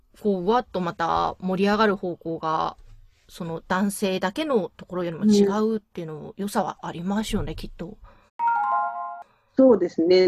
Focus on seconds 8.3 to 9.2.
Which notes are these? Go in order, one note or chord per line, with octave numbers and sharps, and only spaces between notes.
A#5
F6
G#5
C6
F5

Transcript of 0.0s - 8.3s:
こう、わっとまた盛り上がる方向が、その男性だけのところよりも違うっていうのも良さはありますよね、きっと。